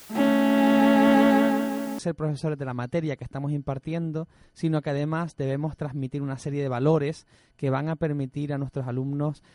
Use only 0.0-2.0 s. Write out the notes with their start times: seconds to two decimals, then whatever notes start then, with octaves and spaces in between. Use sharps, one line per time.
0.13 A3 C#4